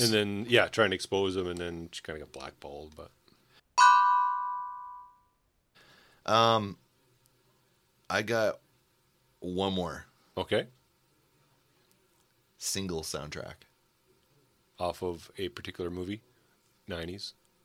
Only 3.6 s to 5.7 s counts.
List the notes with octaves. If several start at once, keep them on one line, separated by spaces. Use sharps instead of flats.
B5 C6 D6 F#6 G6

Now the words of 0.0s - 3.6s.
and then yeah, trying to expose him, and then she kind of got blackballed. But